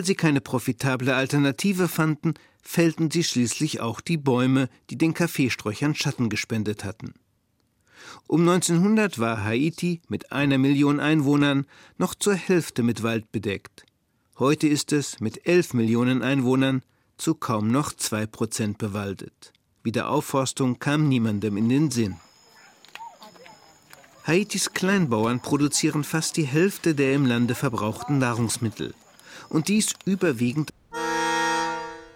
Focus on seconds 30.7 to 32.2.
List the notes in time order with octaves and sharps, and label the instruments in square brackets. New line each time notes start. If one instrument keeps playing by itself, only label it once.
[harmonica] E3 A#3 A#4